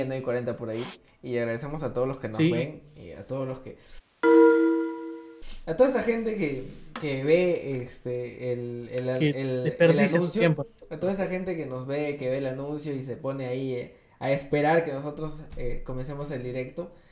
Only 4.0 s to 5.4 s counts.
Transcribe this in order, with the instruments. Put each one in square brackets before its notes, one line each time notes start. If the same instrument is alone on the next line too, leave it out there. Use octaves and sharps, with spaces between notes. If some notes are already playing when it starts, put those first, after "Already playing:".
[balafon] E4 A#4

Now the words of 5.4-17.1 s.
a toda esa gente que, que ve este el, el, el, el anuncio, a toda esa gente que nos ve, que ve el anuncio y se pone ahí eh, a esperar que nosotros eh, comencemos el directo.